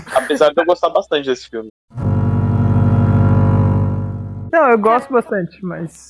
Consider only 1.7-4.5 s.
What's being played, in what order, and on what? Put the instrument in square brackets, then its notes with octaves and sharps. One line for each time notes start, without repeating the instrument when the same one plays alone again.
[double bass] G1 A#2